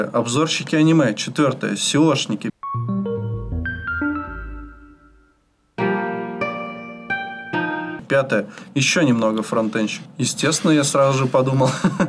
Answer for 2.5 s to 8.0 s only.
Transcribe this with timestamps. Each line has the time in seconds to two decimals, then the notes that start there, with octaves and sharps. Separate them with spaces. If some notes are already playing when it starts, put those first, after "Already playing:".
2.63 C#6
2.75 A#2
2.89 G3
3.06 A#4
3.18 A2
3.34 G1
3.52 E2
3.66 G6
3.87 F6
4.02 D4
4.15 E6
4.27 G#1
5.78 F3 G3 A#3
6.41 D5
7.10 G5
7.53 F3 D#4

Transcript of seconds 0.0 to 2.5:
Обзорщики аниме. Четвертое. SEOшники.